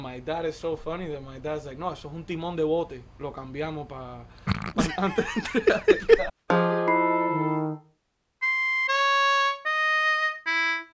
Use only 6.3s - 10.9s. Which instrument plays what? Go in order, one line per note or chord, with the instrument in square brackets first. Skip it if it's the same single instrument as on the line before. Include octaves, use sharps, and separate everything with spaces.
[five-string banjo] F3 [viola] G4 G#4 [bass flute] D#5
[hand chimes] E4 B5 C7 [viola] A4
[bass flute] D#3
[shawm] C6
C#5
D#5
E4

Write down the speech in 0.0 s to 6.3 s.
my dad is so funny that my dad's like, "No, eso es un timón de bote. Lo cambiamos para."